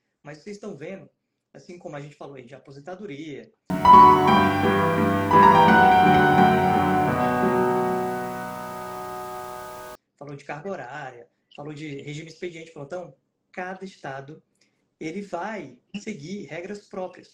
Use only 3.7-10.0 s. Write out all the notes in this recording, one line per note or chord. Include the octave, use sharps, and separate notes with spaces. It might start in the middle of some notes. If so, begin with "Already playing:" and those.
Already playing: F#2 D3 F#3
B5
D3 F#3 C#6
G2 G5
E3 G3
G2
E3 G3 B5
A#5
G5
F#2 F#5
G5
D3 F#3 G5
F#5
F#2 G5
D3 F#3
B2
F#3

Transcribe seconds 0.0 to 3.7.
Mas vocês estão vendo, assim como a gente falou aí de aposentadoria,